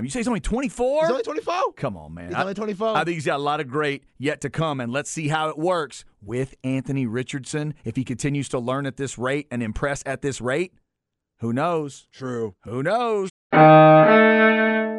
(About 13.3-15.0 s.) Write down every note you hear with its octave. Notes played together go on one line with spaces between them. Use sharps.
D#3
A3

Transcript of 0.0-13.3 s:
You say he's only 24? He's only 24. Come on, man. He's I- only 24. I think he's got a lot of great yet to come, and let's see how it works with Anthony Richardson. If he continues to learn at this rate and impress at this rate, who knows? True. Who knows?